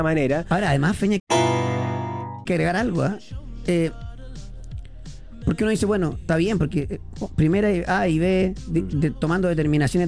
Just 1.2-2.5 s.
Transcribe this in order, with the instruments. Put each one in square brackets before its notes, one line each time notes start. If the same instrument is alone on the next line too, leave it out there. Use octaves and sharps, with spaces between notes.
[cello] G2 B2 [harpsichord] E4 F4 B4 [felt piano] G#5 A#5 B5